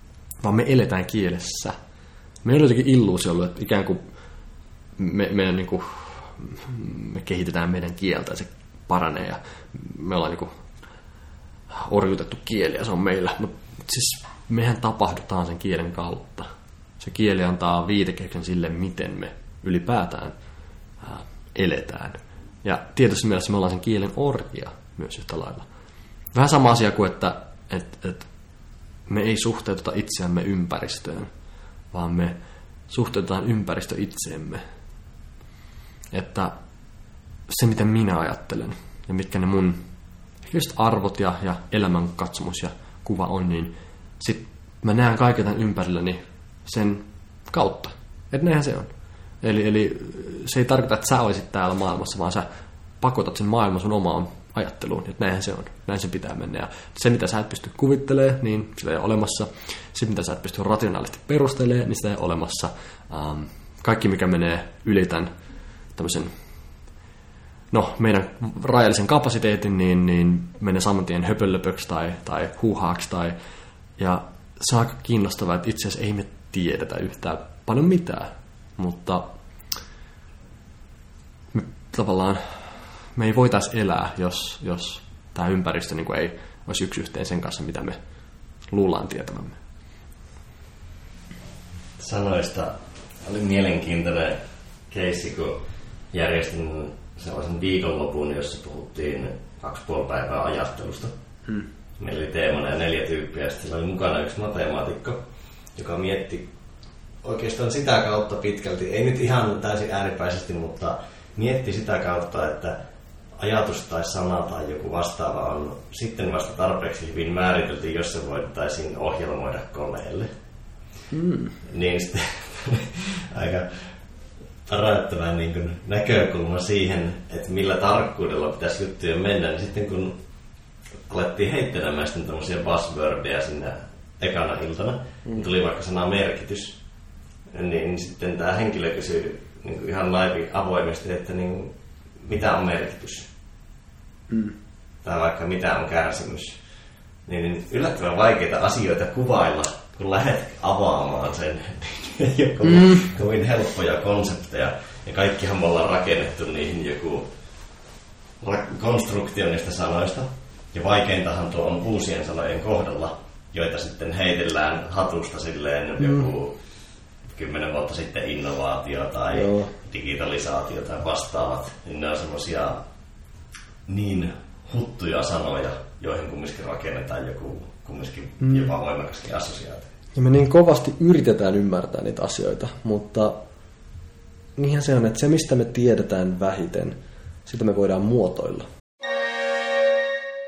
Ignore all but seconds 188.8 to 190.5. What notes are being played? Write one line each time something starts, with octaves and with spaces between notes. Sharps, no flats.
A#3 C#5 D5 G5 A#6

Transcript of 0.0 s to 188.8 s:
vaan me eletään kielessä. Me on jotenkin illuusio ollut, että ikään kuin me, meidän niin kuin, me kehitetään meidän kieltä ja se paranee ja me ollaan niin kuin orjutettu kieli ja se on meillä. Mutta siis mehän tapahdutaan sen kielen kautta. Se kieli antaa viitekehyksen sille, miten me ylipäätään ää, eletään. Ja tietysti mielessä me ollaan sen kielen orjia myös yhtä lailla. Vähän sama asia kuin, että et, et me ei suhteututa itseämme ympäristöön, vaan me suhteutetaan ympäristö itseemme. Että se, miten minä ajattelen ja mitkä ne mun just arvot ja, ja elämän katsomus ja kuva on, niin sit mä näen kaiken tämän ympärilläni sen kautta. Että näinhän se on. Eli, eli se ei tarkoita, että sä olisit täällä maailmassa, vaan sä pakotat sen maailman sun omaan ajatteluun. Että näinhän se on. Näin se pitää mennä. Ja se, mitä sä et pysty kuvittelemaan, niin sitä ei ole olemassa. Se, mitä sä et pysty rationaalisesti perustelemaan, niin sitä ei ole olemassa. Um, kaikki, mikä menee yli tämän tämmöisen no, meidän rajallisen kapasiteetin, niin, niin menee saman tien höpölöpöksi tai, tai huuhaaksi. Tai, ja se on aika kiinnostavaa, että itse asiassa ei me tiedetä yhtään paljon mitään, mutta me, tavallaan me ei voitaisi elää, jos, jos tämä ympäristö niin ei olisi yksi yhteen sen kanssa, mitä me luullaan tietävämme. Sanoista oli mielenkiintoinen keissi, kun järjestin sellaisen viikonlopun, jossa puhuttiin kaksi puoli päivää ajattelusta. Hmm. Meillä oli teemana ja neljä tyyppiä, ja sitten oli mukana yksi matemaatikko, joka mietti oikeastaan sitä kautta pitkälti, ei nyt ihan täysin ääripäisesti, mutta mietti sitä kautta, että ajatus tai sana tai joku vastaava on sitten vasta tarpeeksi hyvin määritelty, jos se voitaisiin ohjelmoida koneelle. Mm. Niin sitten aika parannettava niin kuin näkökulma siihen, että millä tarkkuudella pitäisi juttuja mennä, niin sitten kun alettiin heittelemään sitten tämmöisiä buzzwordia sinne ekana iltana, mm. niin tuli vaikka sana merkitys, niin, niin sitten tämä henkilö kysyi niin kuin ihan laivi avoimesti, että niin, mitä on merkitys? Mm. Tai vaikka mitä on kärsimys. Niin, niin yllättävän vaikeita asioita kuvailla, kun lähdet avaamaan sen. joku mm. kovin helppoja konsepteja. Ja kaikkihan me ollaan rakennettu niihin joku konstruktio niistä sanoista. Ja vaikeintahan tuo on uusien sanojen kohdalla, joita sitten heitellään hatusta silleen mm. Kymmenen vuotta sitten innovaatio tai Joo. digitalisaatio tai vastaavat. Niin ne on semmoisia niin huttuja sanoja, joihin kumminkin rakennetaan joku kumminkin mm. jopa voimakaskin assosiaatio. Ja me niin kovasti yritetään ymmärtää niitä asioita, mutta niinhän se on, että se mistä me tiedetään vähiten, sitä me voidaan muotoilla